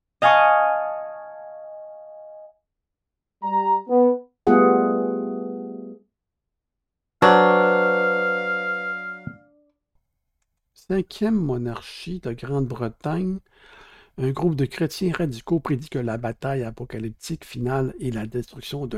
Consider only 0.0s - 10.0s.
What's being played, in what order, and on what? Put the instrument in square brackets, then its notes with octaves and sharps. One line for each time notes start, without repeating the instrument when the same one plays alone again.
[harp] D#5 F5 G#5 A5 C#6 D#6
[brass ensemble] G3 A#5
B3
[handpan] G3 A3 B3 F4 G#4 F#5
[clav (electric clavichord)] F#3 [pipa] D4 [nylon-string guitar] B4 C5 [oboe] F5